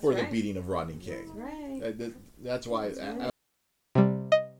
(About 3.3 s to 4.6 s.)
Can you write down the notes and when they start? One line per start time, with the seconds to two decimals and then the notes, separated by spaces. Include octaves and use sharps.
3.95 C3 G3
4.32 D#5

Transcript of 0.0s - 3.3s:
For right. the beating of Rodney King. That's right. Uh, th- That's why That's right.